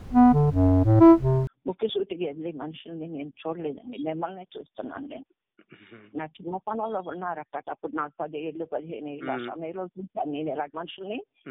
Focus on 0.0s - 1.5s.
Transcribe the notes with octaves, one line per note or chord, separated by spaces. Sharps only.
B3
D3
F#2
A2
E4
C3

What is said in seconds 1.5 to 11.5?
ముక్కుసూటిగా వెళ్ళే మనుషుల్ని నేను చూడలేదండి. మిమ్మల్ని చూస్తున్నాను నేను. నా చిన్నతనంలో ఉన్నారు అక్కడ అప్పుడు నాకు పదిహేళ్ళు పదిహేను ఏళ్ళు ఆ మ్మ్. సమయంలో నేను ఇలాంటి మనుషుల్ని